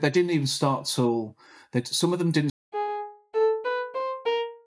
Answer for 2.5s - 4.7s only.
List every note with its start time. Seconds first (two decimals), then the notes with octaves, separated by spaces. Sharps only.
2.73 G#4
3.34 A4
3.65 B4
3.95 C5
4.25 A#4